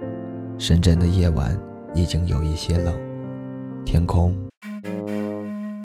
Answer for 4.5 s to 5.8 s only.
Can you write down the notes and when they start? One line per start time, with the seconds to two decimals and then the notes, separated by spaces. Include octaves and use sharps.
4.63 G#3
4.84 G#2 F#3
5.07 G#3